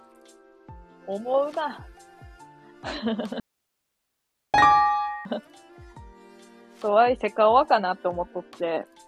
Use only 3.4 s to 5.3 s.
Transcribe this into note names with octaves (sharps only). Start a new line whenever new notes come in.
G#5 D6 A#6